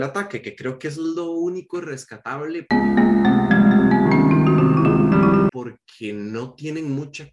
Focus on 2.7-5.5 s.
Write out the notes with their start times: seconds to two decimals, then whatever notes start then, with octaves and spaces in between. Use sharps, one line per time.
2.71 C#2 B3
2.97 C#2 A#3
3.24 C3 A3
3.51 G3 G#3
3.71 A3
3.78 C3
3.91 B3
4.05 D#3
4.12 C#4
4.31 D#3 D#4
4.47 F#4
4.58 C3 F4
4.77 E4
4.85 C#2 F4
5.12 G3 F4
5.23 E4
5.34 F4